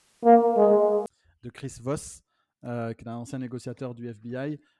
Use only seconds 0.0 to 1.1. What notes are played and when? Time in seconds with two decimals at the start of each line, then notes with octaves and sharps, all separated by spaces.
0.24 A#3
0.57 G#3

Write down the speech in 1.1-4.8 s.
de Chris Voss, euh, qui est un ancien négociateur du FBI.